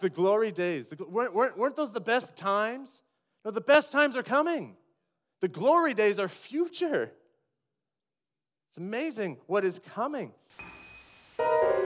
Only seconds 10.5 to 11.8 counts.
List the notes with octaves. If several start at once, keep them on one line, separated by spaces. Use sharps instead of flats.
D#7
A#4 B4 D#5 A#5
F#4 G4 C5 C#5